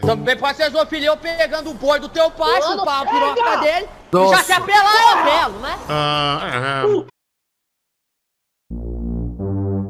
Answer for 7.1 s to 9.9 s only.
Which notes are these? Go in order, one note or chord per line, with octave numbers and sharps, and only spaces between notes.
A#1
G2